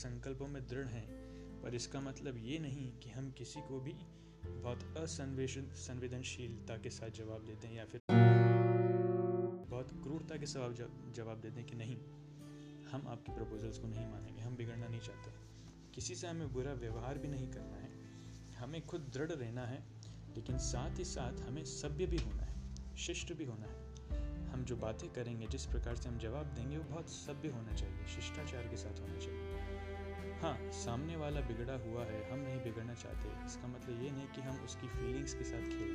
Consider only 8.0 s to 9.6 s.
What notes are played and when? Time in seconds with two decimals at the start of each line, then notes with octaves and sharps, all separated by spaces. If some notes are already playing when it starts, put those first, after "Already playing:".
8.09 A#2 F#3